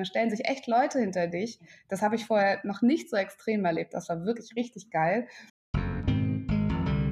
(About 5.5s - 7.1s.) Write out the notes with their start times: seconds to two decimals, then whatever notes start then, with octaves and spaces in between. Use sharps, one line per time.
5.74 F#1 F2
6.08 G#2 B2 D#3 C4
6.48 G#1 G#3
6.69 G#1 F2
6.86 C2 D3 G3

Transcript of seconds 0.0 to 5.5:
Dann stellen sich echt Leute hinter dich. Das habe ich vorher noch nicht so extrem erlebt. Das war wirklich richtig geil.